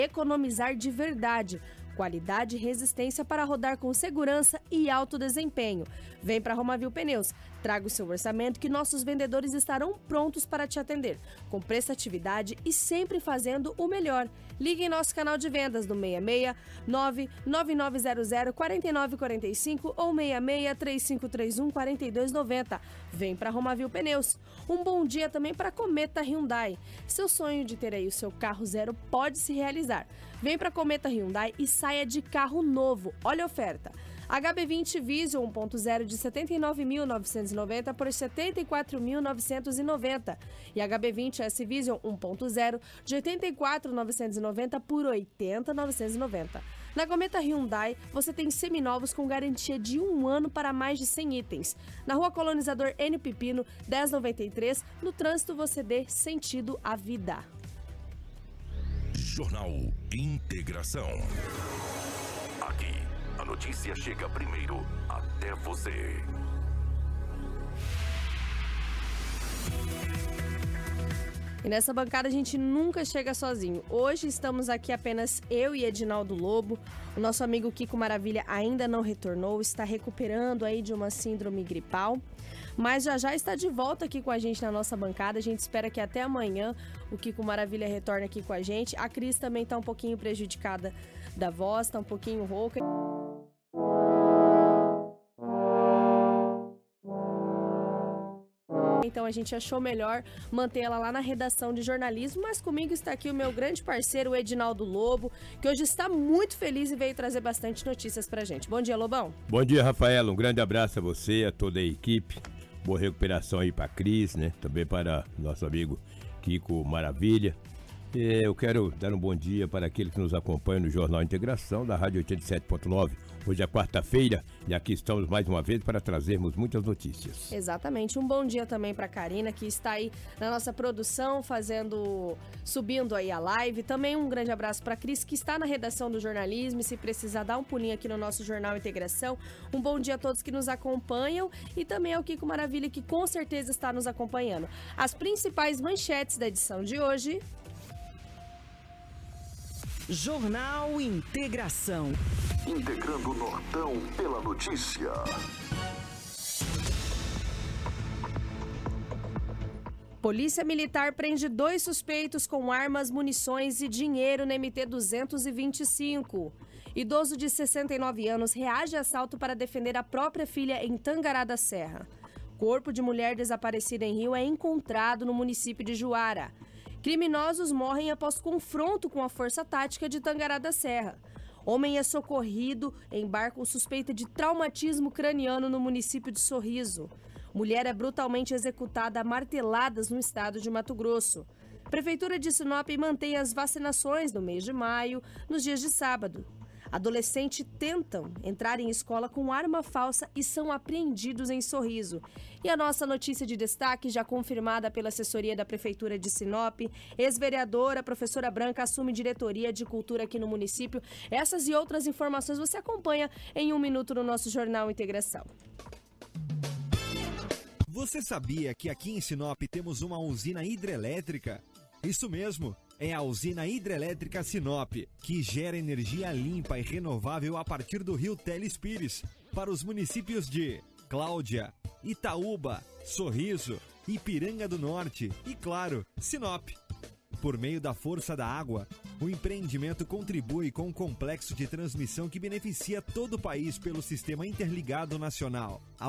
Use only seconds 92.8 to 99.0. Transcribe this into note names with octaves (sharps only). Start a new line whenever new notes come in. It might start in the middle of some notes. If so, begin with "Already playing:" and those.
Already playing: D3 F3 A3 D4
A2 E3 G#3 B3 E4
A#2 G3 A#3
A2 E3 G3
C3 D#3 G#3 C#4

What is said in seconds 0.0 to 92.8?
economizar de verdade qualidade e resistência para rodar com segurança e alto desempenho. Vem para Romavil Pneus, traga o seu orçamento que nossos vendedores estarão prontos para te atender, com prestatividade e sempre fazendo o melhor. Ligue em nosso canal de vendas no 66 99900 4945 ou 66 3531 4290. Vem para Romavil Pneus. Um bom dia também para Cometa Hyundai. Seu sonho de ter aí o seu carro zero pode se realizar. Vem para Cometa Hyundai e saiba saia de carro novo. Olha a oferta. HB20 Vision 1.0 de 79.990 por 74.990 e HB20 S Vision 1.0 de 84.990 por 80.990. Na Cometa Hyundai, você tem seminovos com garantia de um ano para mais de 100 itens. Na Rua Colonizador N Pipino, 1093, no trânsito você dê sentido à vida. Jornal Integração. Aqui, a notícia chega primeiro até você. E nessa bancada a gente nunca chega sozinho. Hoje estamos aqui apenas eu e Edinaldo Lobo. O nosso amigo Kiko Maravilha ainda não retornou, está recuperando aí de uma síndrome gripal. Mas já já está de volta aqui com a gente na nossa bancada. A gente espera que até amanhã o Kiko Maravilha retorne aqui com a gente. A Cris também está um pouquinho prejudicada da voz, está um pouquinho rouca,